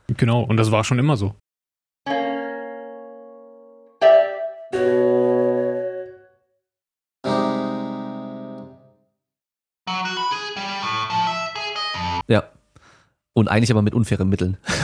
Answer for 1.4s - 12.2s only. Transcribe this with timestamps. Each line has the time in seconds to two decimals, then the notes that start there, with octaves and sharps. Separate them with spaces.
2.06 A#3 C#4
4.01 G4 D5 E5
4.73 B2 F#4 C#5
7.24 C3 G3 G#3 D#4 G4
9.87 F#3
10.05 F#4
10.17 B5
10.31 G#4
10.57 G3
10.82 A2
11.10 F3
11.27 E5
11.55 G#4
11.76 D#5
11.94 F2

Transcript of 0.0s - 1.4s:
Genau, und das war schon immer so.